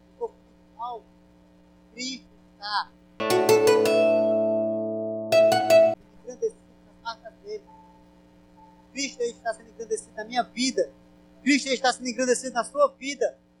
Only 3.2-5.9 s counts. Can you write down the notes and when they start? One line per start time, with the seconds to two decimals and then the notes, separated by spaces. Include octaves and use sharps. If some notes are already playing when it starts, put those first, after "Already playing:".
Already playing: A2 A3 D4
3.30 F#4
3.49 A4
3.67 B4
3.85 E5
5.32 E5
5.52 F#5
5.70 E5